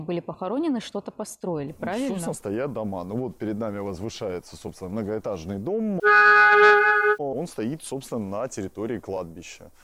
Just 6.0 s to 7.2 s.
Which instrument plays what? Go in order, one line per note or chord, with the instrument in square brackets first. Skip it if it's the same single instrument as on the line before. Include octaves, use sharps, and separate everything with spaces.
[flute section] G#4 F#6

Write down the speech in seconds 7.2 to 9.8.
Он стоит, собственно, на территории кладбища.